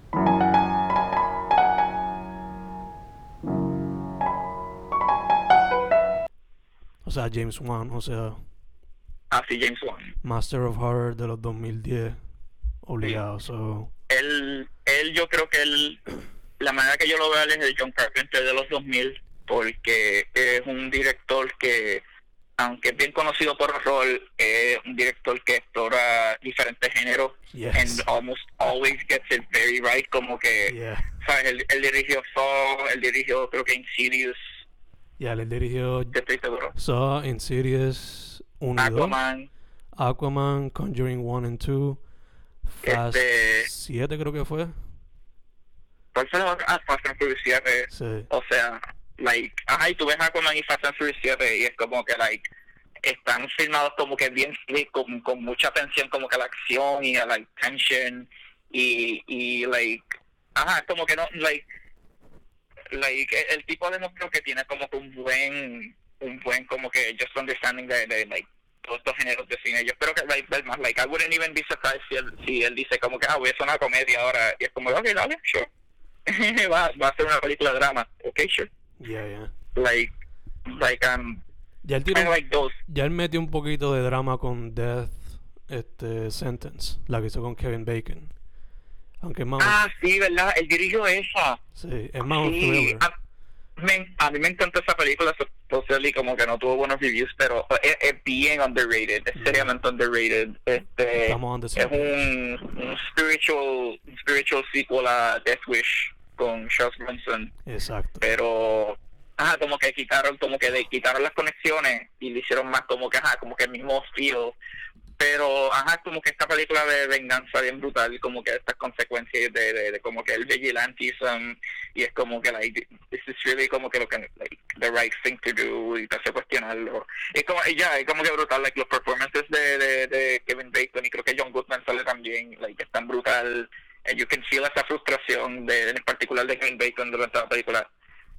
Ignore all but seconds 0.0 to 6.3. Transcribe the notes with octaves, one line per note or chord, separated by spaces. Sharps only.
F#2 E3 B5
G#5
F#5
G#5
B5
G#5
G#5
B5
G#5
F#5
G#5
F#2 C#3 E3
G#5
B5
C#6
B5
G#5
G#5
F#5
B4
E5